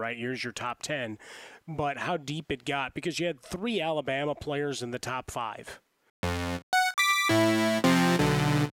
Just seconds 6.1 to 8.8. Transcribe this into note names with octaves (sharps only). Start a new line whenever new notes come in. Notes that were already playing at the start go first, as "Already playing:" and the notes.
F2
F#5
D6 B6
A2 E4
C3 F3 C4
B1 D3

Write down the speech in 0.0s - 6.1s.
Right, here's your top ten, but how deep it got because you had three Alabama players in the top five.